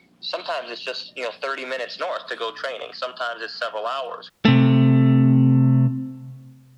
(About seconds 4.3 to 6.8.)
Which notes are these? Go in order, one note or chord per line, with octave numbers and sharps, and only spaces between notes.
C3 A3